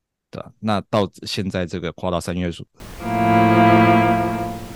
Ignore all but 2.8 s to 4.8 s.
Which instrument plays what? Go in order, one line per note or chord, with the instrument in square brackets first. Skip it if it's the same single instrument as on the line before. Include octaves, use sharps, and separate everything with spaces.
[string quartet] A2 F3 A#3 E4